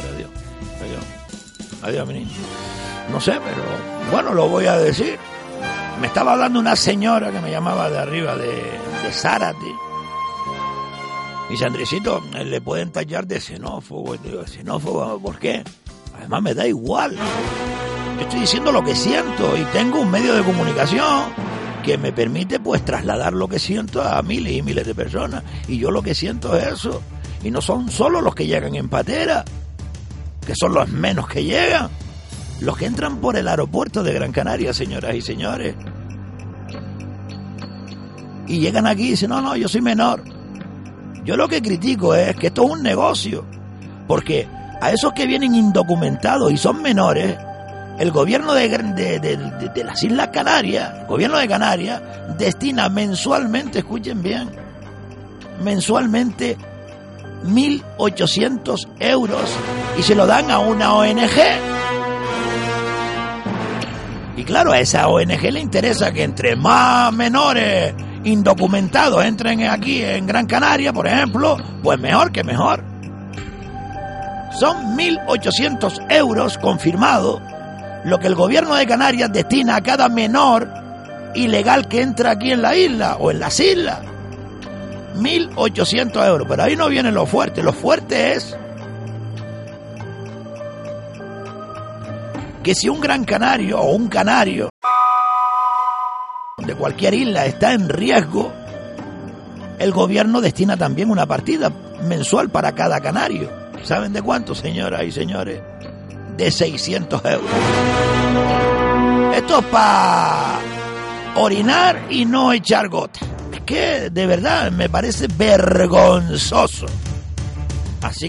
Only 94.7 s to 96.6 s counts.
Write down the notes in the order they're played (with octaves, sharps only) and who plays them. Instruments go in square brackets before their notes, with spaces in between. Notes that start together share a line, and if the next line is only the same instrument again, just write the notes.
[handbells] F#5 D6 D#6 [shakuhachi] B5